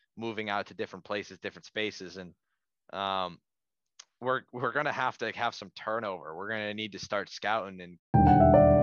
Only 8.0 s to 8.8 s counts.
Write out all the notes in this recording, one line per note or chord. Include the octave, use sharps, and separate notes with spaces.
E1 D#2 D3 G3 G5
F#5
E5
D5